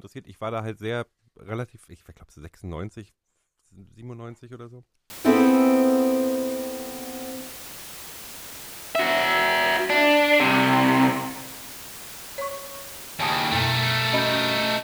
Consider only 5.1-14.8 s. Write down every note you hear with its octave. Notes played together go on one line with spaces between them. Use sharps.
B3 C4 E4 G#4 A4 B4
F#4 E5
D4
C2 C3
C#5 C#6
D#2 C#3 G#5 A5 D#6
F#2 B2 A3 A#4
C#4 F#4 D#5 B5 G6